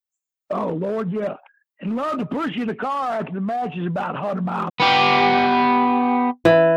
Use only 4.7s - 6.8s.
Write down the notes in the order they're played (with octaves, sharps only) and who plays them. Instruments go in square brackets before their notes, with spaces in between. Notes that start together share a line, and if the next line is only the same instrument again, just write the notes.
[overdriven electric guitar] B3 G4
[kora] E3